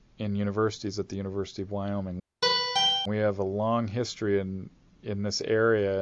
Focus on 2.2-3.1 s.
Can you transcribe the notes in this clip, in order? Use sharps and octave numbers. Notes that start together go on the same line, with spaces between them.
B4
G5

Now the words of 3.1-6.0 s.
We have a long history in in this area.